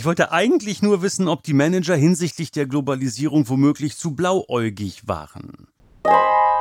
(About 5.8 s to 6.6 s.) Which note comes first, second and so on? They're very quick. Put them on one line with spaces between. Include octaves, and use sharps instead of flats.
D#5 G#5 C5 B5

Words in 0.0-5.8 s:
Ich wollte eigentlich nur wissen, ob die Manager hinsichtlich der Globalisierung womöglich zu blauäugig waren.